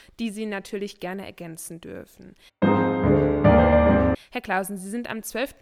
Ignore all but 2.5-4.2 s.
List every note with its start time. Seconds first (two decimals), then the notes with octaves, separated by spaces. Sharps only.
2.62 G#2 F3 G#3 C4 D#4 C5
3.03 D2 D3 G#3 D4
3.44 D#2 D#3 A#3 D5
3.58 C5
3.72 D5
3.85 G#2 F3 C4 D5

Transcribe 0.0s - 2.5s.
die Sie natürlich gerne ergänzen dürfen.